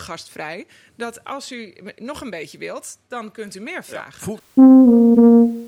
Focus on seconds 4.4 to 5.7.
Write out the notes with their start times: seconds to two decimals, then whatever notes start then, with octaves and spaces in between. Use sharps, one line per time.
4.58 C4
4.87 A#3
5.17 A#3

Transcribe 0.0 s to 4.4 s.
gastvrij. Dat als u nog een beetje wilt, dan kunt u meer vragen. Voelt